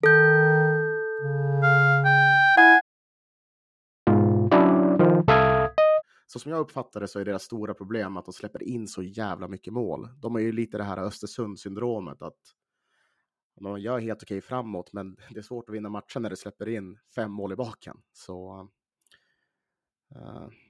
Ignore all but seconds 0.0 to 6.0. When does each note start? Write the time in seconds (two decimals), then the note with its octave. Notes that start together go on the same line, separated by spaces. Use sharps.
0.03 D#3 A4 G6
1.21 C#3
1.63 F5
2.05 G5
2.57 E4 F#5 G#5
4.07 G#2 B2 F4
4.52 F#3 C#4 D4 E4 D5
4.99 D#3 F3
5.28 C2 A4 E5 F5 D#6 G#6
5.78 D#5